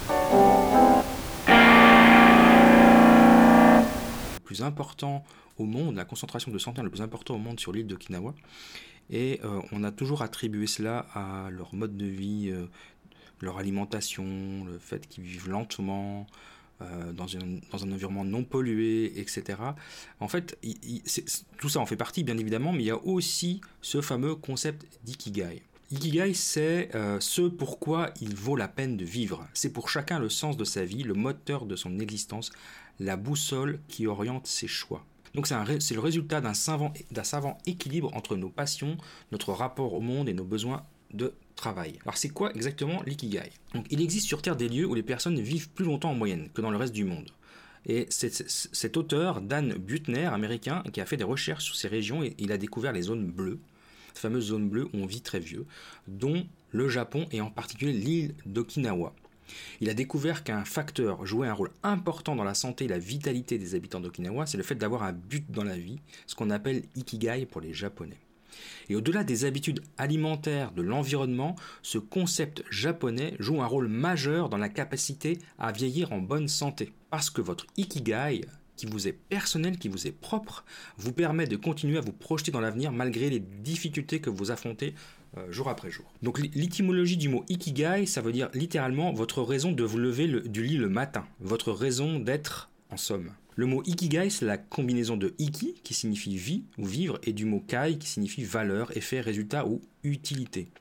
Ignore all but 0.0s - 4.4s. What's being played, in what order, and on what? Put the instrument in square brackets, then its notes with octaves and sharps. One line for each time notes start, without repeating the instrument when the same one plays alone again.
[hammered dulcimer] D4 F#4 A#4 C#5
C3 G3 A3 B3
G#4 A4 B4 F#5
G#3 B3 C4 E4
C5 F5 F#5
[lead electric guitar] F2 A#3